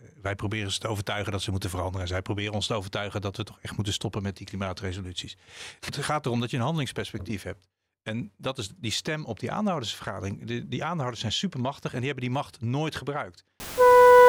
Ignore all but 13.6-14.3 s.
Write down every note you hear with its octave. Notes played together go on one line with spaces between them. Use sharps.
B4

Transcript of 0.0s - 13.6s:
wij proberen ze te overtuigen dat ze moeten veranderen. En zij proberen ons te overtuigen dat we toch echt moeten stoppen met die klimaatresoluties. Het gaat erom dat je een handelingsperspectief hebt. En dat is die stem op die aandeelhoudersvergadering. Die, die aandeelhouders zijn supermachtig en die hebben die macht nooit gebruikt.